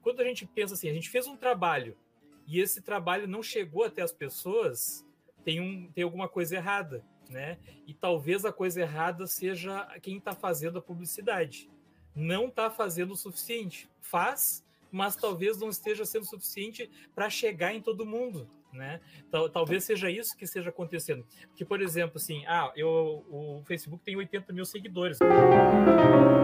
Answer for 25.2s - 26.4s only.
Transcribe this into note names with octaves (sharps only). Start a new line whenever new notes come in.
F3 G#4
G4
C3 F#4
C2 G4
G#3
F3 E4
C3 D#4
C#4
C4